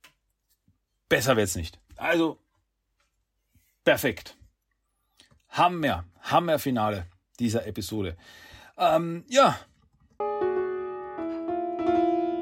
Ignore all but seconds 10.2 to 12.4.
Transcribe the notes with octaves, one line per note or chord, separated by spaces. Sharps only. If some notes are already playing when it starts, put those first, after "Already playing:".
Already playing: G#4 D5
F#4
F#4
E4
F4
E4
F4
E4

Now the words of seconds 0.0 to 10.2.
Besser wird's nicht. Also, perfekt. Hammer, Hammer-Finale dieser Episode. Ähm, ja,